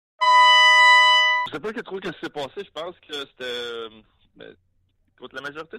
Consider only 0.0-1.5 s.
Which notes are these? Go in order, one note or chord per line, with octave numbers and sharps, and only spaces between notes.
D#5 B5